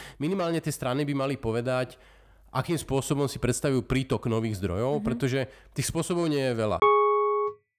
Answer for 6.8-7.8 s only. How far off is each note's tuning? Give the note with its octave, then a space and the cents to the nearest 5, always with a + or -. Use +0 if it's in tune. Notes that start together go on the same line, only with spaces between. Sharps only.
G#4 +0 C#6 +0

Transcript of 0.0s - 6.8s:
Minimálne tie strany by mali povedať, akým spôsobom si predstavujú prítok nových zdrojov, mm-hmm. pretože tých spôsobov nie je veľa.